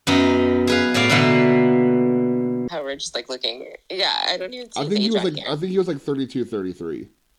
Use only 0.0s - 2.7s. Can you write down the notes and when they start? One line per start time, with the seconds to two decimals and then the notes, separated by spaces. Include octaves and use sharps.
0.07 F#2 B3 D#4
0.67 G#4 B4 F5
0.94 A2 F#4 D5 F5
1.09 B2 D3 E3 A#3 B3